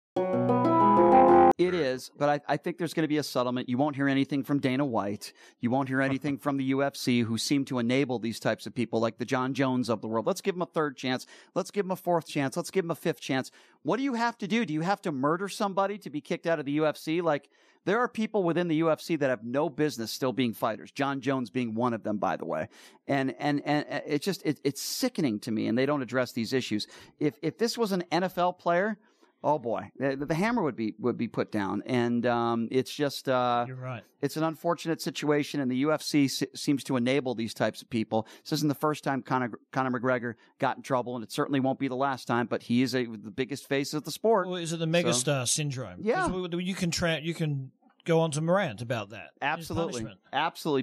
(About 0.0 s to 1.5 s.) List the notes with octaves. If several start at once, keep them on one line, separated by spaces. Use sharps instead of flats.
F#3
B2
B3
E4
G#3
F3
C4
F3